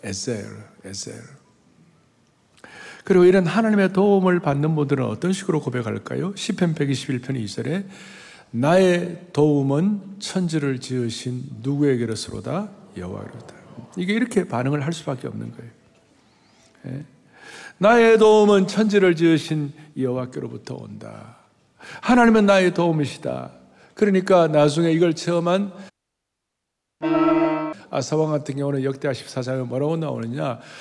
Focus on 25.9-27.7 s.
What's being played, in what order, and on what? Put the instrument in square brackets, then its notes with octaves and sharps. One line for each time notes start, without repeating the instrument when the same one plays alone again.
[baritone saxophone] D#3 [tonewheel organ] D#4 E4 E5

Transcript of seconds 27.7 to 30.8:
아사왕 같은 경우는 역대하 14장에 뭐라고 나오느냐.